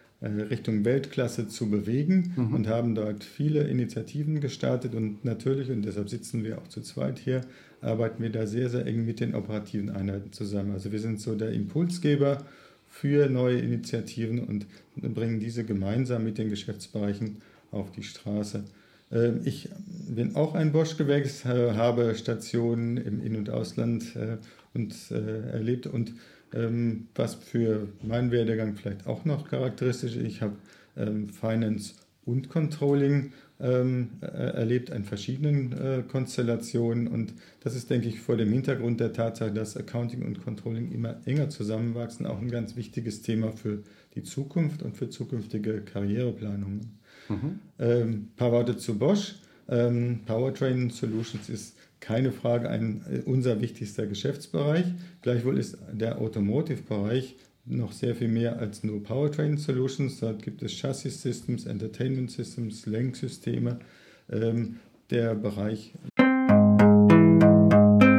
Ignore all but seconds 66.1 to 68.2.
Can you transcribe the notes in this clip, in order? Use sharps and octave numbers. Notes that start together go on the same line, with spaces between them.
C4
G#2
G#2
E3
G#2
G#2
C4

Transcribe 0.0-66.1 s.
äh, Richtung Weltklasse zu bewegen mhm. und haben dort viele Initiativen gestartet und natürlich, und deshalb sitzen wir auch zu zweit hier, arbeiten wir da sehr, sehr eng mit den operativen Einheiten zusammen. Also wir sind so der Impulsgeber für neue Initiativen und bringen diese gemeinsam mit den Geschäftsbereichen auf die Straße. Ähm, ich bin auch ein Bosch-Gewächs, habe Stationen im In- und Ausland äh, und, äh, erlebt. Und ähm, was für meinen Werdegang vielleicht auch noch charakteristisch ist, ich habe ähm, Finance und Controlling erlebt in verschiedenen äh, Konstellationen. Und das ist, denke ich, vor dem Hintergrund der Tatsache, dass Accounting und Controlling immer enger zusammenwachsen, auch ein ganz wichtiges Thema für die Zukunft und für zukünftige Karriereplanungen. Mhm. Ähm, paar Worte zu Bosch. Ähm, Powertrain Solutions ist keine Frage ein, äh, unser wichtigster Geschäftsbereich. Gleichwohl ist der Automotive-Bereich noch sehr viel mehr als nur Powertrain Solutions. Dort gibt es Chassis Systems, Entertainment Systems, Lenksysteme. Ähm, der Bereich